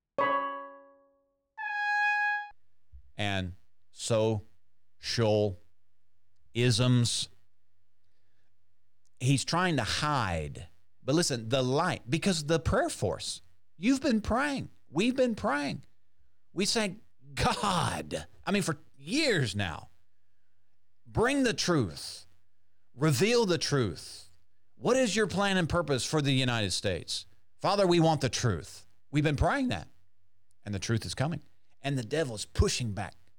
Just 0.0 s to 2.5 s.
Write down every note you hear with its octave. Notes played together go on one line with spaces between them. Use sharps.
C#5 B5
G#5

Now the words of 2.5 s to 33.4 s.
and social isms. He's trying to hide But listen, the light, because the prayer force, you've been praying. We've been praying. We say, God, I mean, for years now, bring the truth, reveal the truth. What is your plan and purpose for the United States? Father, we want the truth. We've been praying that, and the truth is coming. And the devil is pushing back,